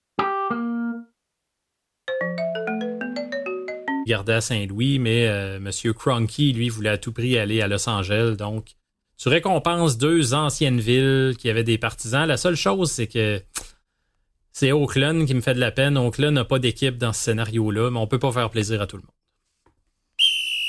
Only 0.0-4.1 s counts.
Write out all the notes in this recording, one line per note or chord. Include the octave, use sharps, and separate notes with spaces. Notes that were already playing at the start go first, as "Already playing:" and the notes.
G4
A#3
C5
F3
E5
A4
A3
B4
B3
D5
C#5
F#4
D#5
C#4